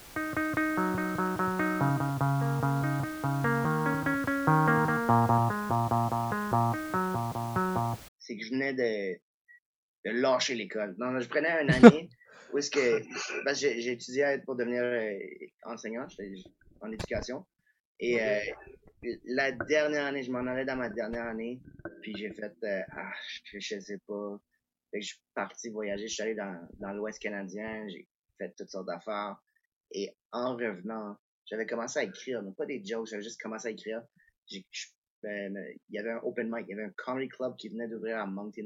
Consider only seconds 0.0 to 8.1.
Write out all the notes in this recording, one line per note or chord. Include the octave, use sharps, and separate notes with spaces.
D#4
D#4
D#4
F#3
D#4
F#3
F#3
D#4
C#3
C#3
C#3
A#3
C#3
D#4
D#4
C#3
A#3
D#3
C#4
C#4
C#4
D#3
A#3
A#3
A#2
A#2
G#3
A#2
A#2
A#2
G#3
A#2
D#4
F#3
A#2
A#2
F#3
A#2